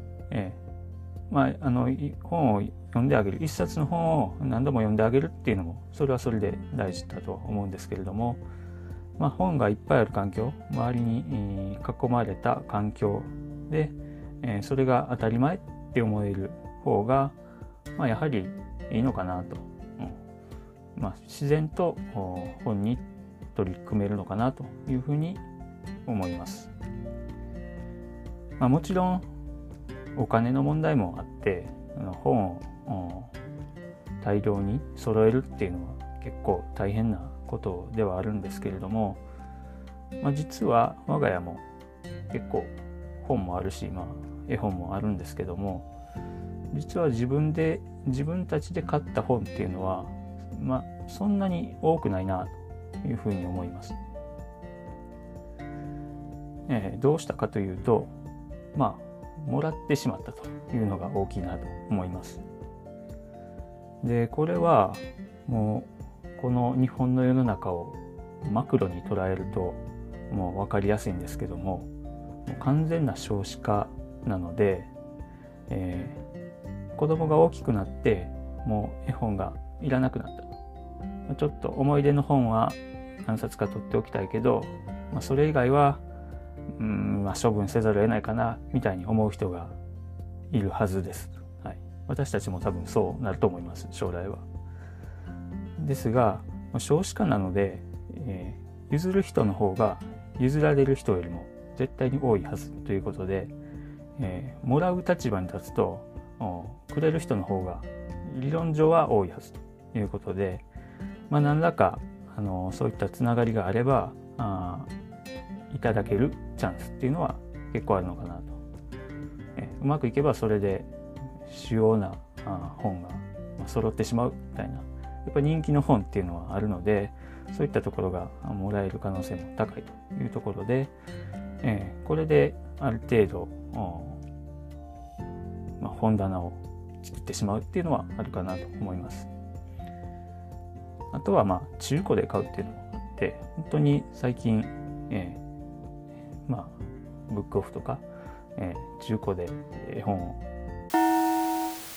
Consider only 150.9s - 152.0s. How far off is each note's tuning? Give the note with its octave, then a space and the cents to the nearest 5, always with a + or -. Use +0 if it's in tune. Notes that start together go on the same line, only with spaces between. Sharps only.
E4 -25 F#5 +0 A#5 +0